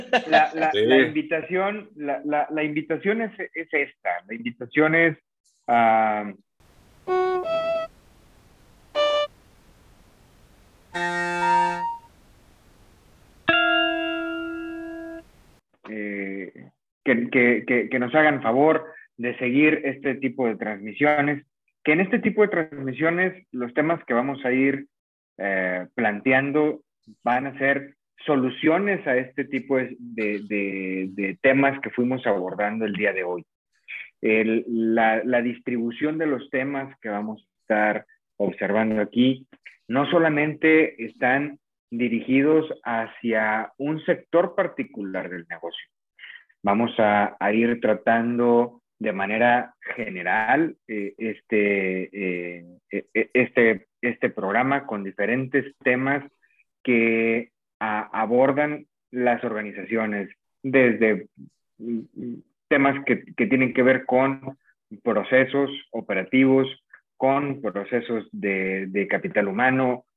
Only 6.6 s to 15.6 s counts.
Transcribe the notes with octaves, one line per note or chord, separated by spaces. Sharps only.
F#4
E5
D5
F3 A5 A#6
A#5
E4 F5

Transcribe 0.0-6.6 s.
La, invitación, la, invitación es, esta. La invitación es ah,